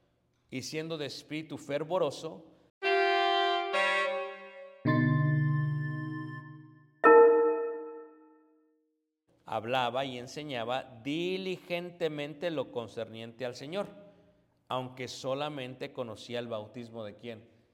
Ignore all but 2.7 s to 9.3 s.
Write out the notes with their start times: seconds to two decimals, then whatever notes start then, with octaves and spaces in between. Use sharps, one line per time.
2.83 F4 G4
3.73 G3 C#5
4.85 B2 D3 D#4 C6 A6
7.04 D#4 A#4 E5